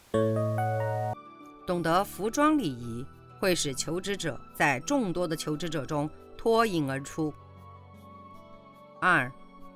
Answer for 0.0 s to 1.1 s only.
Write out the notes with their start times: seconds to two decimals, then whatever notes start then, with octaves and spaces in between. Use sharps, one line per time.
0.14 A2 A3 C#5
0.36 D#5
0.58 F#5
0.80 A#5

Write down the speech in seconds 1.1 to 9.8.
懂得服装礼仪，会使求职者在众多的求职者中脱颖而出。二、